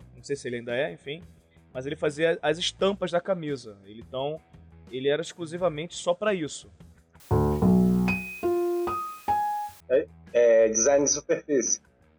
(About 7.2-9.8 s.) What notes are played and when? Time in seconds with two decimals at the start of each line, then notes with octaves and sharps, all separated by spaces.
7.31 D2
7.62 B1
8.08 D#7
8.43 F4
8.87 D#6
9.28 G#5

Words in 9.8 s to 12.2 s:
É design de superfície.